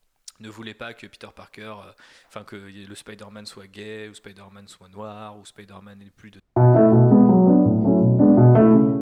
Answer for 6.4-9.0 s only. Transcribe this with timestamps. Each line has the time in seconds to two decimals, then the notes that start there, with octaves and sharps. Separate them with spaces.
6.56 B2
6.74 A3 E4
6.92 B2
7.11 G#3 B3
7.29 F#3
7.47 B3 D4
7.65 A2
7.83 F#3 A3 C#4 E4
8.01 B2
8.19 G#3 B3 D4
8.37 B2
8.55 A3 E4
8.73 C#3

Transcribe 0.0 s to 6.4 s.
ne voulait pas que Peter Parker, euh, enfin que le Spider-Man soit gay, ou Spider-Man soit noir, ou Spider-Man n'ait plus de